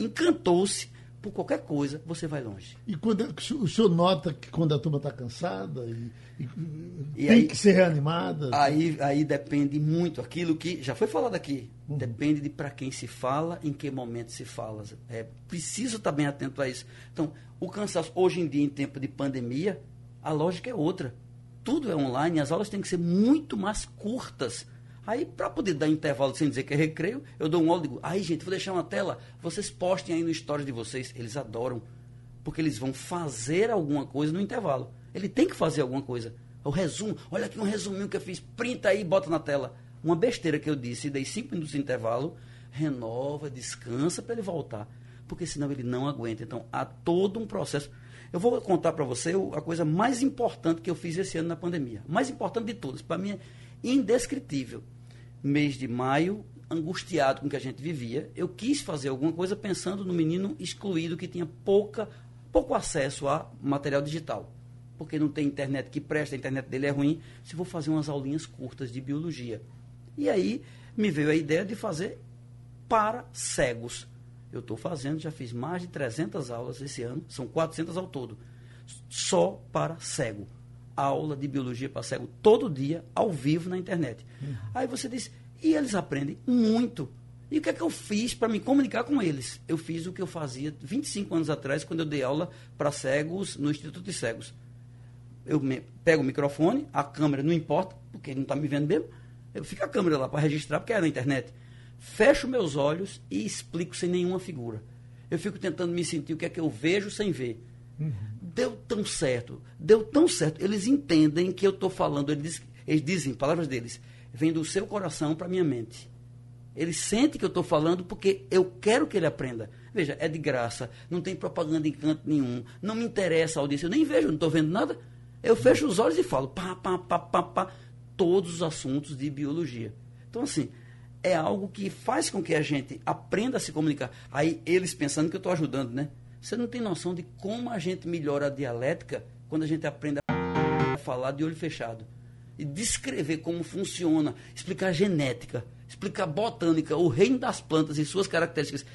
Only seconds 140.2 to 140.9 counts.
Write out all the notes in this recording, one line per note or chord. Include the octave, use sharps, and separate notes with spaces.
F2 A#4
C3 D#3 A#4
C3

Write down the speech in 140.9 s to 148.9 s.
a falar de olho fechado. E descrever como funciona, explicar genética, explicar botânica, o reino das plantas e suas características,